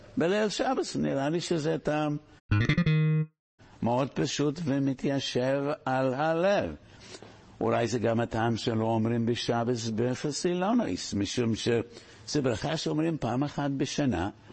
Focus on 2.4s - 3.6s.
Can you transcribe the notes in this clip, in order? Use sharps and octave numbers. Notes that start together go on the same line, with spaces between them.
G#2
A#2
D3
F3
D#3